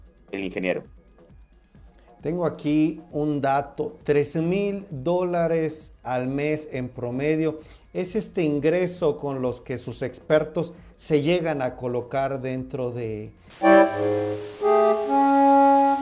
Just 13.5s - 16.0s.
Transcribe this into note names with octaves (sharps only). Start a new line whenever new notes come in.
G3 E4 C#5 D5 G5
G#2
A3 G4 G#4
C#4